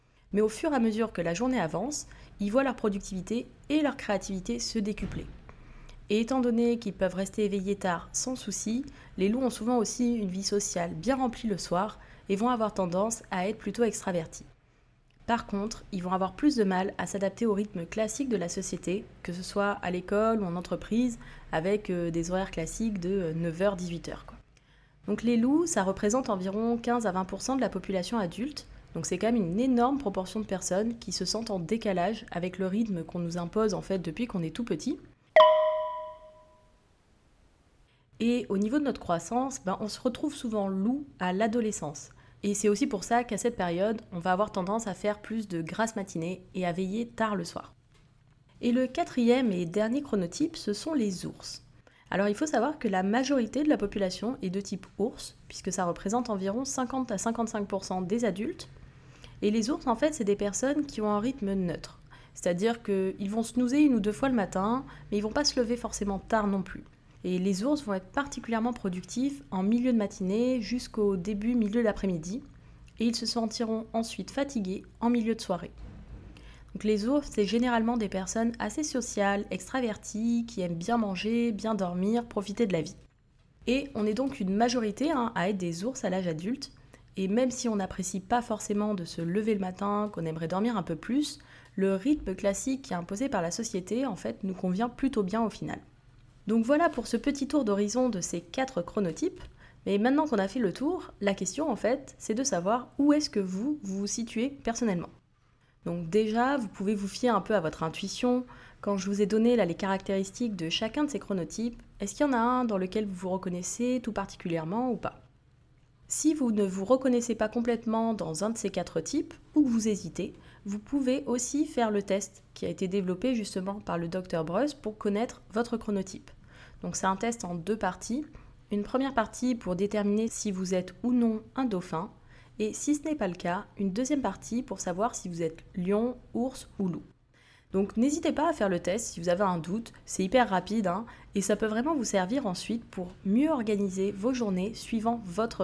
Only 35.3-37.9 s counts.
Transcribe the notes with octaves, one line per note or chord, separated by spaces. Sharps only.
D#5 B5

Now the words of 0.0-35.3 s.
mais au fur et à mesure que la journée avance, ils voient leur productivité et leur créativité se décupler. Et étant donné qu'ils peuvent rester éveillés tard sans souci, les loups ont souvent aussi une vie sociale bien remplie le soir et vont avoir tendance à être plutôt extravertis. Par contre, ils vont avoir plus de mal à s'adapter au rythme classique de la société, que ce soit à l'école ou en entreprise, avec euh, des horaires classiques de 9h-18h. Euh, Donc les loups, ça représente environ 15 à 20% de la population adulte, donc c'est quand même une énorme proportion de personnes qui se sentent en décalage avec le rythme qu'on nous impose en fait depuis qu'on est tout petit.